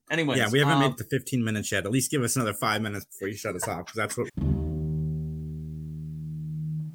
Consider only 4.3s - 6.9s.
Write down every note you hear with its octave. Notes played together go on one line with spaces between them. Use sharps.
D#2 D#3